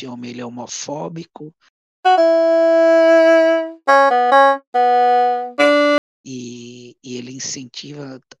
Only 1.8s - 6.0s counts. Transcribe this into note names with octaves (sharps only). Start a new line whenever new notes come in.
F#4
E4
C#4
B3
C#4
B3
D4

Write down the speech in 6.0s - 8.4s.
e, e ele incentiva